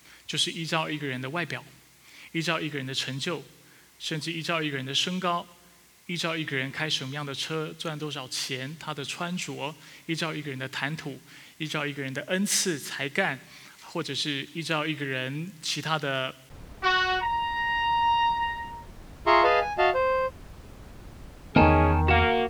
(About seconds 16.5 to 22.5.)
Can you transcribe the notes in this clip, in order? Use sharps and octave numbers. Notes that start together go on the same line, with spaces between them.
F#4
A#5
F4 G#4 E5 A#5 C6 C#6
G#4 B4 D#5 F5 G#5 A5
G#5
F#4 D#5 F5 A5
C5
E2 D#3 B3 C#4 G#4 A#4 G#5 A5
A#3 F#4 F#5 E7